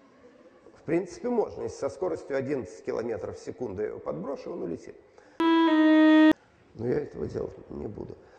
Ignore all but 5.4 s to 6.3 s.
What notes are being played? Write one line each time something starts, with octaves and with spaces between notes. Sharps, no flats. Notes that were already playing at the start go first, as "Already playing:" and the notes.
Already playing: E4
D#4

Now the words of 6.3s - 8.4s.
Но я этого делать не буду.